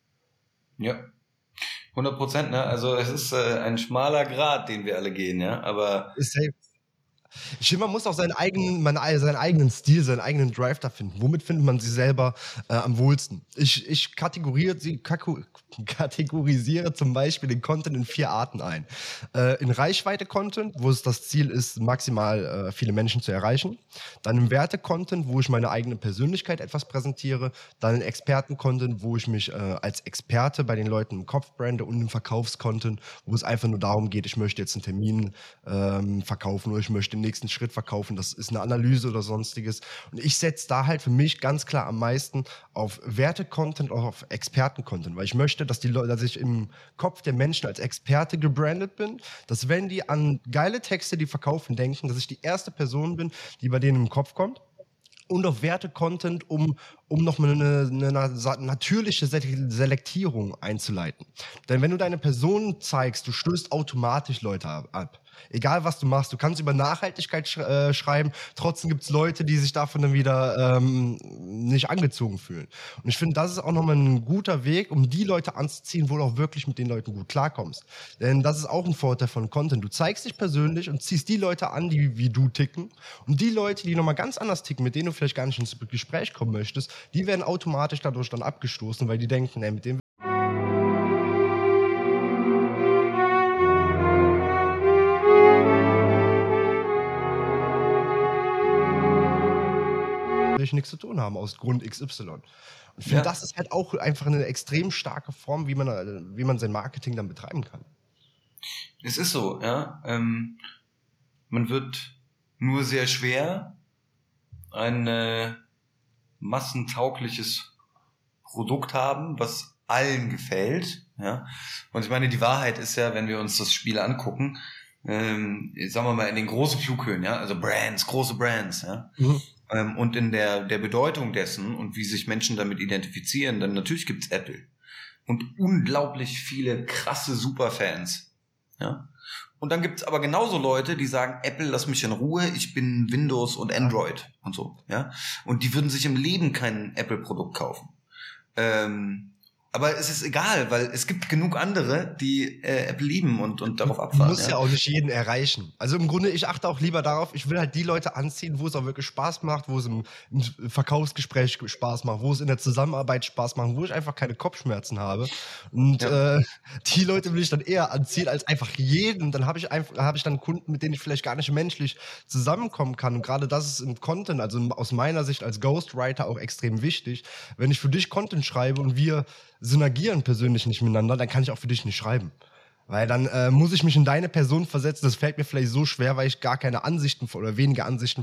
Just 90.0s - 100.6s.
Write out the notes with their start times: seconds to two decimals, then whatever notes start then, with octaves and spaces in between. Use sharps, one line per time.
90.22 G#2 F3 G#3 B3 E4 F#4
90.64 F4 G4
91.90 A#2 F#3 B3
92.73 F4 G4
93.15 F#4
93.56 F2 C3 D#3 F#4
93.99 F4
94.40 F#4
94.82 F4 G4
95.24 G#2 F3 A3 C#4 E4 F#4 G#4
95.66 G4 A4
96.07 G4 A4
96.49 G4 A4
96.91 E2 C3 D#3 F#4 G#4
98.59 F2 D3 G3 C4
100.25 D#2 F#4 G#4